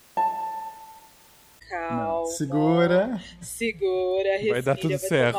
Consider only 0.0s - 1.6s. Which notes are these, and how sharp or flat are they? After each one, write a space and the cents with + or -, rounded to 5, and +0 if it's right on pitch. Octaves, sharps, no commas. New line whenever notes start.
A5 +10